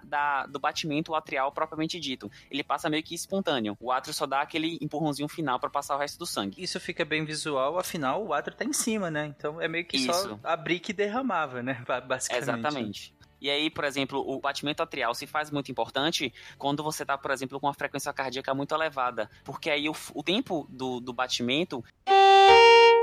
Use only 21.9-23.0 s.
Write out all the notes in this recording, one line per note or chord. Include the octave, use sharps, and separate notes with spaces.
G4
A#4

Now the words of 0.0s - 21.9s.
da, do batimento atrial propriamente dito. Ele passa meio que espontâneo. O átrio só dá aquele empurrãozinho final para passar o resto do sangue. Isso fica bem visual, afinal o átrio tá em cima, né? Então é meio que Isso. só abrir que derramava, né? Basicamente. Exatamente. E aí, por exemplo, o batimento atrial se faz muito importante quando você tá, por exemplo, com uma frequência cardíaca muito elevada, porque aí o, o tempo do, do batimento,